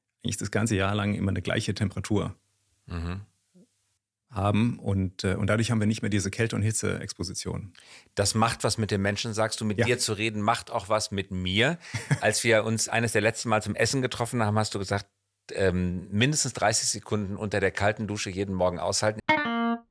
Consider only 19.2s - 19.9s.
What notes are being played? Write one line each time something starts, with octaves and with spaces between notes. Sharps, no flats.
D#4
D4
A#3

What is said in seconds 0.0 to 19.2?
eigentlich das ganze Jahr lang immer eine gleiche Temperatur. Mhm haben und, äh, und dadurch haben wir nicht mehr diese Kälte- und Hitze-Exposition. Das macht was mit den Menschen, sagst du, mit ja. dir zu reden, macht auch was mit mir. Als wir uns eines der letzten Mal zum Essen getroffen haben, hast du gesagt, ähm, mindestens 30 Sekunden unter der kalten Dusche jeden Morgen aushalten.